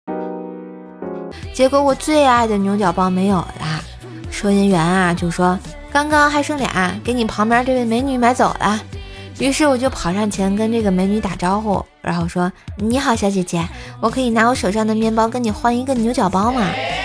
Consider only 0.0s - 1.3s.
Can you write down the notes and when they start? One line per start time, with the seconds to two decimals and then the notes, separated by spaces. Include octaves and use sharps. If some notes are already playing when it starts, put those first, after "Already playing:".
0.07 F#3 B3 D#4 G4 A#4
1.02 F3 G#3 C#4 F#4